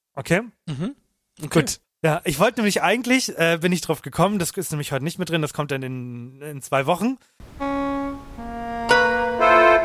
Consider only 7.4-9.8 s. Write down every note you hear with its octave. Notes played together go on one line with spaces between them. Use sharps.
C#4
A#3
B4 A#5
E4 F4 A4 C5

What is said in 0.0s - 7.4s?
Okay? Mhm. Okay. Gut. Ja, ich wollte nämlich eigentlich, äh, bin ich drauf gekommen, das ist nämlich heute nicht mit drin, das kommt dann in, in zwei Wochen,